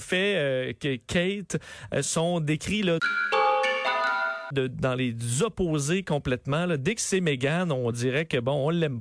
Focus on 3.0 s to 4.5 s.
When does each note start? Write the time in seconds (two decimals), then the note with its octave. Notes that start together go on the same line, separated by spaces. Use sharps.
3.02 F6 F#6 G#6 D7
3.32 A4 C5 G#5 A5 C#6 D#6
3.63 A6 C#7 D7 F7 F#7
3.85 E5 G5 B5 D#6 F#6
4.04 F6 F#6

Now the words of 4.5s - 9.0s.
de, dans les opposés complètement. Là. Dès que c'est Meghan, on dirait que bon, on l'aime